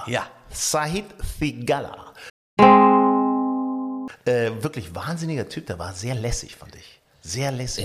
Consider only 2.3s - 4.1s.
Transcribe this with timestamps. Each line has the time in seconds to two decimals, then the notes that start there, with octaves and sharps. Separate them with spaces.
2.59 G#3 C4